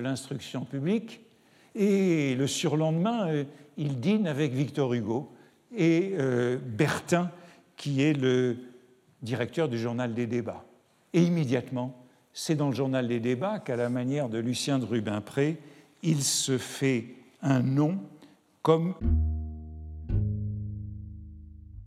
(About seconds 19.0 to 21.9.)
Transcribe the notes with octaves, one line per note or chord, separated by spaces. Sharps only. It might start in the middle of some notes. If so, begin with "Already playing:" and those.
D#2 A#3
G#1 D#2